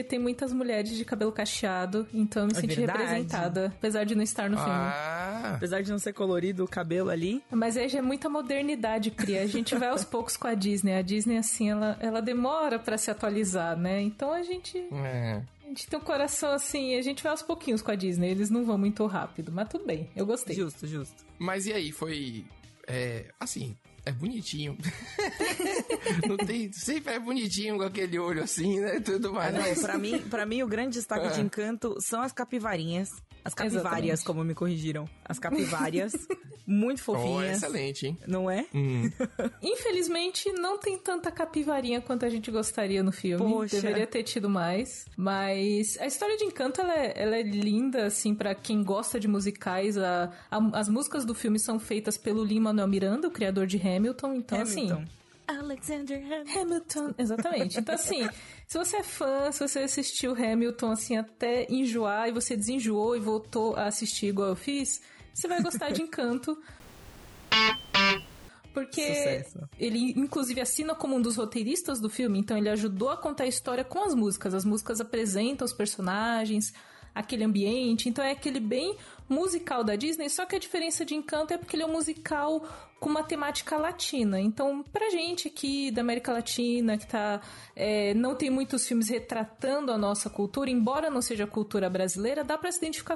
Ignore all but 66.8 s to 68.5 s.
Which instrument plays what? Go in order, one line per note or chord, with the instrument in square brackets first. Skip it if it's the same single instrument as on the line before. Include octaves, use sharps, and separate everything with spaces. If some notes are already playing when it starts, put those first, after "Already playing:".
[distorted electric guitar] A3
G3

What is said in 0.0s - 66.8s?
tem muitas mulheres de cabelo cacheado, então eu me É senti verdade. representada, apesar de não estar no filme. Ah, Apesar de não ser colorido o cabelo ali. Mas aí já é muita modernidade, Cria. A gente vai aos poucos com a Disney. A Disney, assim, ela, ela demora pra se atualizar, né? Então a gente, é. Tem um coração assim, a gente vai aos pouquinhos com a Disney. Eles não vão muito rápido, mas tudo bem. Eu gostei. Justo, justo. Mas e aí, foi. É, assim, é bonitinho. não tem. Sempre é bonitinho com aquele olho assim, né? Tudo Ah, mais. não, pra mim, pra mim, o grande destaque É. de encanto são as capivarinhas. As capivárias, Exatamente. como me corrigiram. As capivárias. muito Oh, fofinhas. excelente, hein? Não é? Hum. Infelizmente, não tem tanta capivarinha quanto a gente gostaria no filme. Poxa. Deveria ter tido mais. Mas a história de Encanto, ela é, ela é linda, assim, pra quem gosta de musicais. A, a- as músicas do filme são feitas pelo Lin-Manuel Miranda, o criador de Hamilton. Então, Hamilton. assim... Alexander Hamilton. Hamilton, exatamente. Então, assim, se você é fã, se você assistiu Hamilton, assim, até enjoar e você desenjoou e voltou a assistir igual eu fiz, você vai gostar de Encanto.